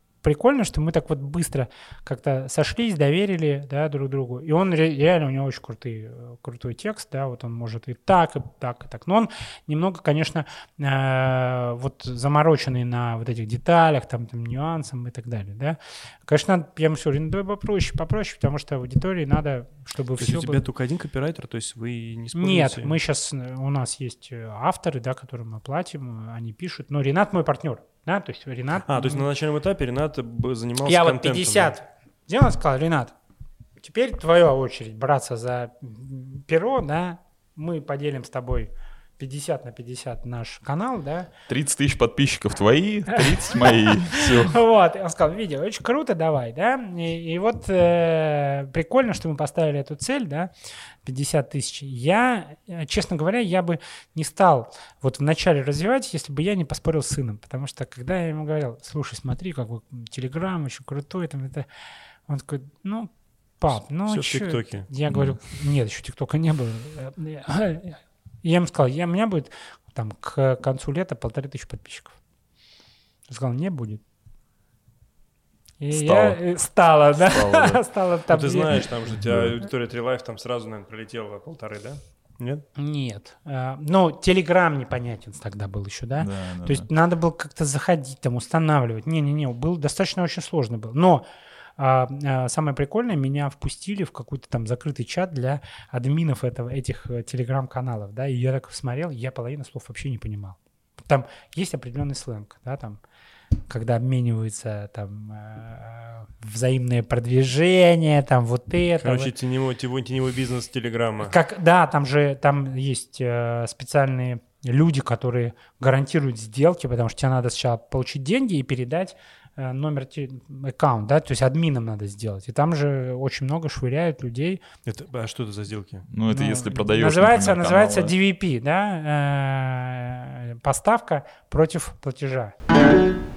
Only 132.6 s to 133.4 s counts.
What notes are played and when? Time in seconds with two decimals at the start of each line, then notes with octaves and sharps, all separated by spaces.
132.69 E3
132.75 D3
132.80 C#3
132.85 D3
132.90 F#3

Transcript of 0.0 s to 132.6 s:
прикольно, что мы так вот быстро как-то сошлись, доверили, да, друг другу. И он ре- реально, у него очень крутый, э, крутой текст, да, вот он может и так, и так, и так. Но он немного, конечно, э, вот замороченный на вот этих деталях, там, там нюансам и так далее, да. Конечно, надо, я ему говорю, ну давай попроще, попроще, потому что аудитории надо, чтобы То все у тебя только один копирайтер, то есть вы не нет, мы сейчас, у нас есть э, авторы, да, которым мы платим, э, они пишут, но Ренат мой партнер, да, то есть Ренат... А, то есть на начальном этапе Ренат занимался Я вот контентом, 50 сделал, сказал, Ренат, теперь твоя очередь браться за перо, да, мы поделим с тобой 50 на 50 наш канал, да, 30 тысяч подписчиков твои, 30 мои. Все. Вот, он сказал, видео, очень круто, давай, да. И, и вот э, прикольно, что мы поставили эту цель, да, 50 тысяч. Я, честно говоря, я бы не стал вот вначале развивать, если бы я не поспорил с сыном. Потому что когда я ему говорил, слушай, смотри, как бы Телеграм очень крутой, там это... Он такой, ну, пап, ну Всё в чё?» ТикТоке. Я говорю, нет, еще ТикТока не было. Я ему сказал, я, у меня будет там к концу лета полторы тысячи подписчиков. Сказал, не будет. И Стало. я э, стала, да, Стало, да. стала Ну, там. ты знаешь, там же у тебя аудитория 3 Life там сразу, наверное, пролетела полторы, да? Нет? Нет. А, Ну, Телеграм непонятен тогда был еще, да? Да, да, То есть да. надо было как-то заходить, там, устанавливать. Не-не-не, был достаточно очень сложно был. Но а, а, самое прикольное, меня впустили в какой-то там закрытый чат для админов этого, этих э, телеграм-каналов, да, и я так смотрел, я половину слов вообще не понимал. Там есть определенный сленг, да, там, когда обмениваются там э, взаимное продвижение, там вот это. Короче, вот. теневой, теневой, теневой бизнес Телеграма. Как, да, там же там есть э, специальные люди, которые гарантируют сделки, потому что тебе надо сначала получить деньги и передать номер те- аккаунт, да, то есть админом надо сделать. И там же очень много швыряют людей. Это, а что это за сделки? Ну, это Ну, если продаешь, Называется, например, называется. DVP, да, э, поставка против платежа.